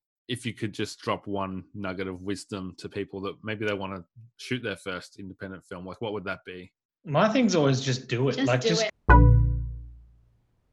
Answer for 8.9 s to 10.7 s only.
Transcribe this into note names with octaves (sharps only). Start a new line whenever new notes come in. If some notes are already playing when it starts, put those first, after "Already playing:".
A#1 D3 B4